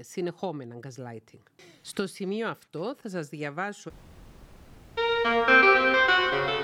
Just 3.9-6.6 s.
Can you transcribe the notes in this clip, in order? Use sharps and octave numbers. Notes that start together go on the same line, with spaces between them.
A#4
A#3
C4
G4
C4
C5
F#4
C#3
A4